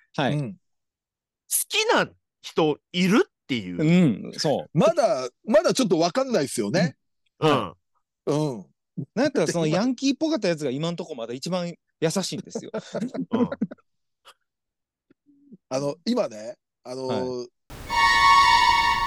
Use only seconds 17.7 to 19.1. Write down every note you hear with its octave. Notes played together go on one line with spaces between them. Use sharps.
A#5 B5 C#6 A6 C#7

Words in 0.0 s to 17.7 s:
はい。うん。好きな人いるっていう。うん、そう。まだ、まだちょっとわかんないですよね。うん。うん。なんやったらそのヤンキーっぽかったやつが今んとこまだ一番優しいんですよ。うん。あの、今ね、あのー